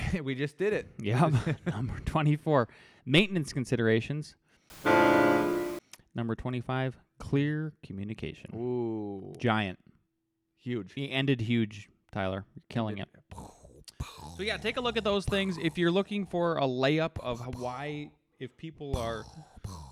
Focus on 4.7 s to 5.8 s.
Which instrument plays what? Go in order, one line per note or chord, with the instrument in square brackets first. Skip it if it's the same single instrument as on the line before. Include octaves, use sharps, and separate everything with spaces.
[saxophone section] F2 A2 C#3 F3 G#3 D4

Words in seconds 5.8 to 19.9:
Number twenty-five, clear communication. Ooh, Giant. huge. He ended huge, Tyler. You're killing it. So yeah, take a look at those things. If you're looking for a layup of why, if people are,